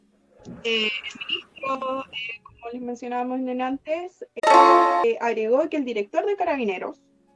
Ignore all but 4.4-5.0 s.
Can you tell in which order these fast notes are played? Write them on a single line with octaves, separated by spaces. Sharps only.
D#5 A4 C#4 F4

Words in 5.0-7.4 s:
agregó que el director de Carabineros